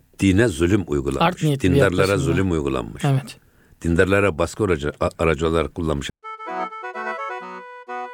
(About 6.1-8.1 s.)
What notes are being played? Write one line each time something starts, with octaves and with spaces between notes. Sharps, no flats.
A4
A4
F#3 B3 E4 F#4 B4
A4
A4
F#4 B4
A3 F#4 B4 E5
B4 E5
A4 C#5
F#4 B4
F#3 B3 F#4
B3 F#4 B4